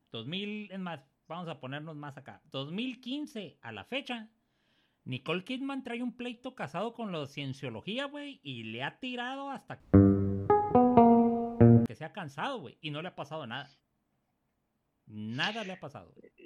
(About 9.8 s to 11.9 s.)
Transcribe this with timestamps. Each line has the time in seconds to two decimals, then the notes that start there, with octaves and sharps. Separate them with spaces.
9.94 G2
10.50 G#4
10.75 B3
10.97 A#3
11.61 A#2